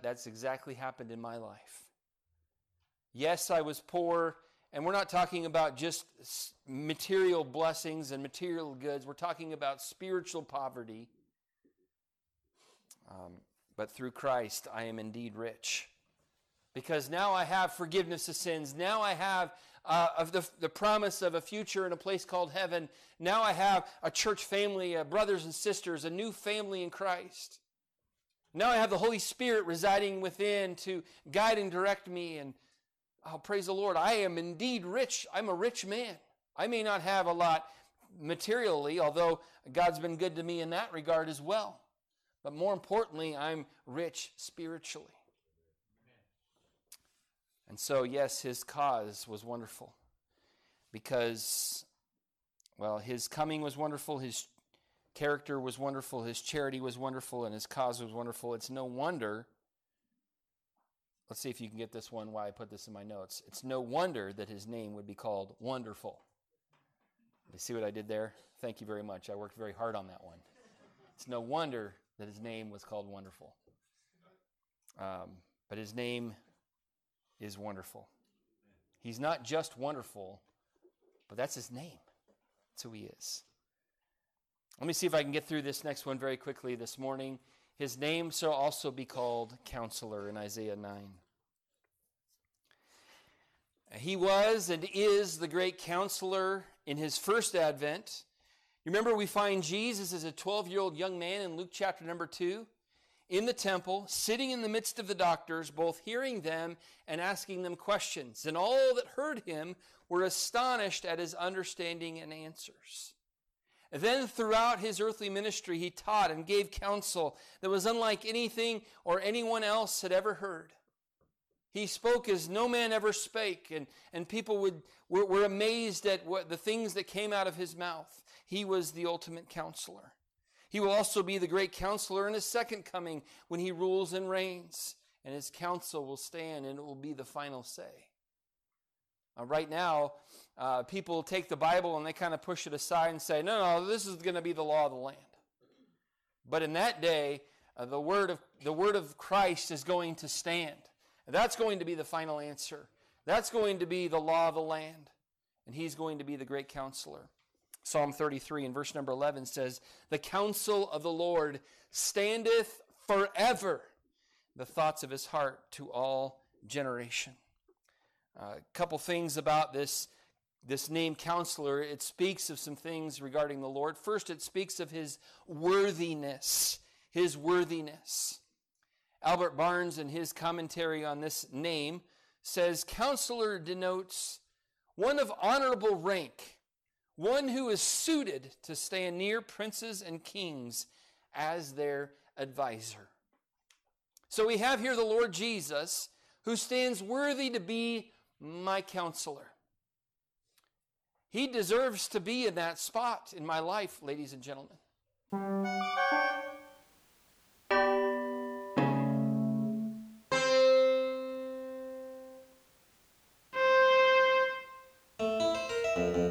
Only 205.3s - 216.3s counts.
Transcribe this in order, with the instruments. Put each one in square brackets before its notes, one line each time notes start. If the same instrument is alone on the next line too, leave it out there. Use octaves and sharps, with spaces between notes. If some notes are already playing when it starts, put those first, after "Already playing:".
[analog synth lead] G3
[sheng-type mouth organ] F#5
[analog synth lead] D6
[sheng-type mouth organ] C#5 G5 [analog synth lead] F#5
[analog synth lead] D4
[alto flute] B3 [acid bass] G4 [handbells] D5 B5
[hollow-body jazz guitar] C#3 [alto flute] A3
[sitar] C4 C5
[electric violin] C5
[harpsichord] A3
E4
C5
A#4
E5
F2
F2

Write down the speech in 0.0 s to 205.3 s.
That's exactly happened in my life. Yes, I was poor, and we're not talking about just material blessings and material goods. We're talking about spiritual poverty. Um, but through Christ, I am indeed rich. Because now I have forgiveness of sins. Now I have uh, of the, the promise of a future in a place called heaven. Now I have a church family, uh, brothers and sisters, a new family in Christ. Now I have the Holy Spirit residing within to guide and direct me and I'll Oh, praise the Lord. I am indeed rich. I'm a rich man. I may not have a lot materially, although God's been good to me in that regard as well. But more importantly, I'm rich spiritually. And so, yes, his cause was wonderful because, well, his coming was wonderful, his character was wonderful, his charity was wonderful, and his cause was wonderful. It's no wonder Let's see if you can get this one why I put this in my notes. It's no wonder that his name would be called Wonderful. You see what I did there? Thank you very much. I worked very hard on that one. It's no wonder that his name was called Wonderful. Um, but his name is Wonderful. He's not just wonderful, but that's his name. That's who he is. Let me see if I can get through this next one very quickly this morning. His name shall also be called Counselor in Isaiah 9. He was and is the great counselor in his first advent. You remember, we find Jesus as a 12 year old young man in Luke chapter number 2 in the temple, sitting in the midst of the doctors, both hearing them and asking them questions. And all that heard him were astonished at his understanding and answers. Then, throughout his earthly ministry, he taught and gave counsel that was unlike anything or anyone else had ever heard. He spoke as no man ever spake, and, and people would, were, were amazed at what, the things that came out of his mouth. He was the ultimate counselor. He will also be the great counselor in his second coming when he rules and reigns, and his counsel will stand and it will be the final say. Uh, right now, uh, people take the Bible and they kind of push it aside and say, no, no, this is going to be the law of the land. But in that day, uh, the, word of, the word of Christ is going to stand. That's going to be the final answer. That's going to be the law of the land. And he's going to be the great counselor. Psalm 33 and verse number 11 says, The counsel of the Lord standeth forever, the thoughts of his heart to all generation. A uh, couple things about this, this name counselor. It speaks of some things regarding the Lord. First, it speaks of his worthiness. His worthiness. Albert Barnes, in his commentary on this name, says counselor denotes one of honorable rank, one who is suited to stand near princes and kings as their advisor. So we have here the Lord Jesus, who stands worthy to be my counselor. He deserves to be in that spot in my life, ladies and gentlemen.